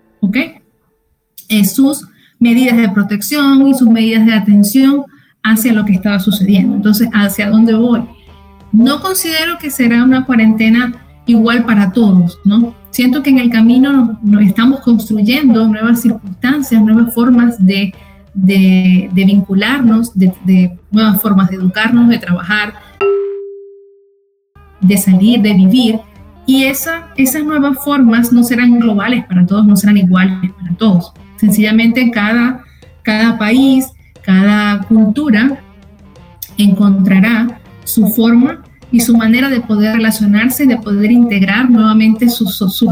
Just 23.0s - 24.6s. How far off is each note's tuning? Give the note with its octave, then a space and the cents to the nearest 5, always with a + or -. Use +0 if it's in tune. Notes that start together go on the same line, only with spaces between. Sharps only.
G4 +30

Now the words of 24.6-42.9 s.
de salir, de vivir. Y esa, esas nuevas formas no serán globales para todos, no serán iguales para todos. Sencillamente cada, cada país, cada cultura encontrará su forma y su manera de poder relacionarse, de poder integrar nuevamente sus, sus